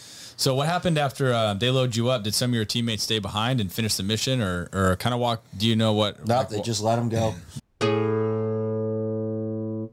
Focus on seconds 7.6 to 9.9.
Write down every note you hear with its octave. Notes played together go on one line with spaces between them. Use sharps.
A2 G#4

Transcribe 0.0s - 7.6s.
so what happened after uh, they load you up? Did some of your teammates stay behind and finish the mission, or or kind of walk? Do you know what? No, like, they just let them go.